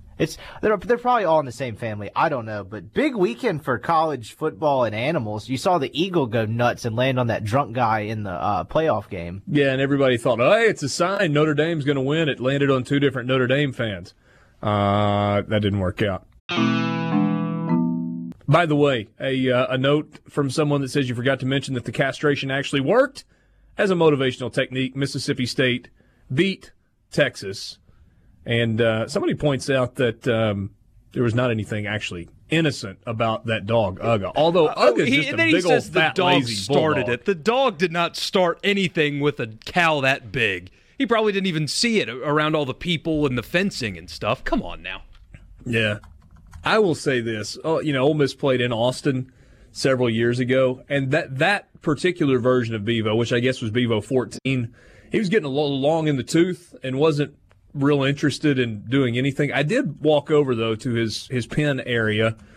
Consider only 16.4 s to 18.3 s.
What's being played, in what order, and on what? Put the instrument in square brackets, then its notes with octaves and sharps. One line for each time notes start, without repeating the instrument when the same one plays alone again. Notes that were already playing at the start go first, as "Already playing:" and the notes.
[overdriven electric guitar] F3
[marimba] B2 A3 C4 E4 [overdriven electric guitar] E3
[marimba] F3 G#3 D4
F3 B3 E4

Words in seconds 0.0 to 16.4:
It's they're they're probably all in the same family. I don't know, but big weekend for college football and animals. You saw the eagle go nuts and land on that drunk guy in the uh, playoff game. Yeah, and everybody thought, "Hey, it's a sign Notre Dame's going to win." It landed on two different Notre Dame fans. Uh, that didn't work out.